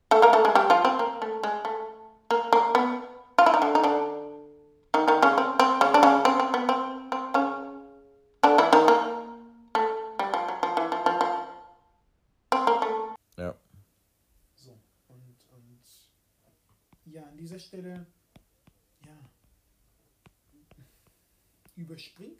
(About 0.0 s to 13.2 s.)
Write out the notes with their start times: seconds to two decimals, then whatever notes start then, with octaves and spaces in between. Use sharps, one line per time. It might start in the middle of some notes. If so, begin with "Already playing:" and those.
0.11 A3 A4
0.22 A#3 A#4
0.33 A3 A4
0.45 G#3 G#4
0.55 G3 G4
0.70 F3 F4
0.85 C4
0.99 A#3
1.22 A3
1.43 G#3
1.65 A3
2.31 A#3
2.53 A#3
2.75 B3
3.38 F4
3.46 E4
3.54 D#4
3.62 D3 D4
3.75 D#4
3.84 D3 D4
4.94 D#3 D#4
5.08 D#3 D#4
5.22 C#3 C#4
5.38 C4
5.59 C4
5.81 C#3 C#4
5.94 D4
6.03 C#3 C#4
6.25 C4
6.40 C4
6.54 B3
6.69 C4
7.12 C4
7.34 C#3 C#4
8.43 D3 D4
8.58 E3 E4
8.73 D#3 D#4
8.88 A#3
9.75 A3
10.19 G3
10.34 F3
10.48 F#3
10.63 F3
10.77 E3
10.92 F3
11.06 F3
11.21 F3
12.52 C4
12.67 A#3
12.82 A3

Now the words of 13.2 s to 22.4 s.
Ja. So, und, und ja, an dieser Stelle, ja, überspringt